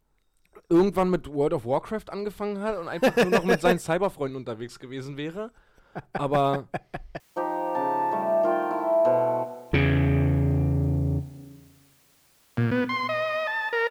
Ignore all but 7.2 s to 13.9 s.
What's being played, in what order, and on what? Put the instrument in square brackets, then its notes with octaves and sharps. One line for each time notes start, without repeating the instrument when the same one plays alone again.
[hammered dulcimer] F3 D#4 G4
C#3 A5
G3 A3
D#3 F4 G5
E4
B2 A4 C5
[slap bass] E2 C#3
[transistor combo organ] A#2
B3
C6
D#5
A5
A#4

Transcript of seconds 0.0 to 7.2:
irgendwann mit World of Warcraft angefangen hat und einfach nur noch mit seinen Cyberfreunden unterwegs gewesen wäre. Aber